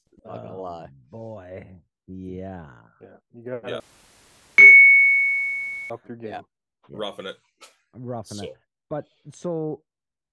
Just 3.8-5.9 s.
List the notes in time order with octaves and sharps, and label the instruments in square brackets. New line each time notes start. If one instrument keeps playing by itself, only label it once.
[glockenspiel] C#7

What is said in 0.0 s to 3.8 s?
Not gonna oh, lie. boy yeah yeah you gotta Yeah.